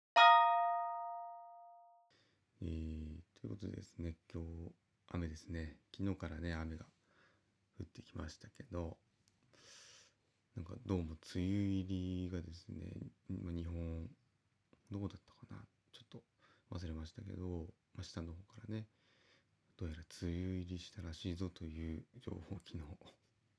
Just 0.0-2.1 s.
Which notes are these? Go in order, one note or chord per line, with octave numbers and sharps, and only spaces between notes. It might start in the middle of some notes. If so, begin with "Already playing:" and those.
F5 A#5 D#6 F6 A#6